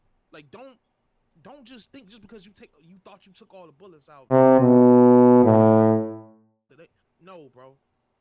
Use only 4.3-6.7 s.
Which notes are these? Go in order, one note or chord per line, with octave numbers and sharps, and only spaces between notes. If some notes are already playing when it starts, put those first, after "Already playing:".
Already playing: C3
B2
A2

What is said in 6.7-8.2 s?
that they, no, bro.